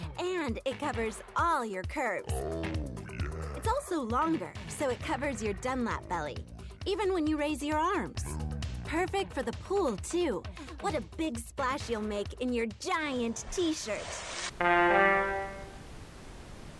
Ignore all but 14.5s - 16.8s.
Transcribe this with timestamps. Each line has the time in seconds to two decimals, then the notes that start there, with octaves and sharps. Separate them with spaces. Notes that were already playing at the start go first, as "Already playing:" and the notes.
14.60 F3
14.90 G3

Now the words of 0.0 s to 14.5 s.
and it covers all your curves. Oh, it's also longer, so it covers your Dunlap belly, even when you raise your arms. Perfect for the pool, too. What a big splash you'll make in your giant t shirt.